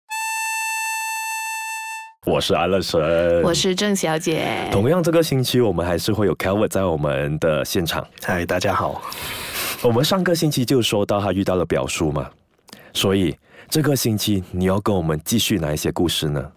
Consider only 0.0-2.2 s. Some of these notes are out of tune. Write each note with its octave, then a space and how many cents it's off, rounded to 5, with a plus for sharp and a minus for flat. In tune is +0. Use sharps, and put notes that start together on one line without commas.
A5 +15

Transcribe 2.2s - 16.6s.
我是安乐神，我是郑小姐。同样这个星期我们还是会有 Calvert 在我们的现场。嗨，大家好。我们上个星期就说到他遇到了表叔嘛，所以这个星期你要跟我们继续哪一些故事呢？